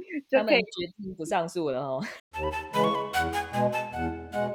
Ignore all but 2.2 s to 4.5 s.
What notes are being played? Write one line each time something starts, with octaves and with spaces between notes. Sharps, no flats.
D#2 A5
B5
A5
C#3 E3 G#3 B5
C#6
B5
E2 F#5
G#5
B2 G#3 G#5
A5
E2 F#5
B2 G#3 F#5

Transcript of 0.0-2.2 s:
他们决定不上诉了哦。